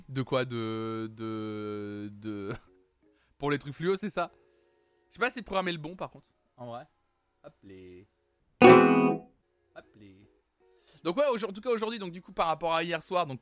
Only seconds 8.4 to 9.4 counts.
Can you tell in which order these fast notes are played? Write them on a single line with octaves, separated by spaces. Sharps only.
B3 F#4 C4 E3 G#3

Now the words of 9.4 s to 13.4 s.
Hop les. Donc ouais, en tout cas aujourd'hui, donc du coup par rapport à hier soir, donc